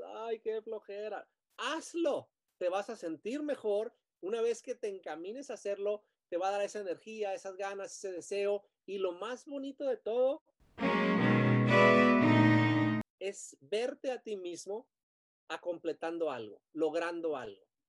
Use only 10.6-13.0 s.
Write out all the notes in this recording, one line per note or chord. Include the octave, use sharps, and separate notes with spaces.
F#3 G#3 A#3 C#4
B2 D#3 G#3 C#4
G#3 B3 F#4 B4 D5 E5
A#2 D3 D#3 A3 D#4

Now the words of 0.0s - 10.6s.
Ay, qué flojera. Hazlo. Te vas a sentir mejor una vez que te encamines a hacerlo, te va a dar esa energía, esas ganas, ese deseo. Y lo más bonito de todo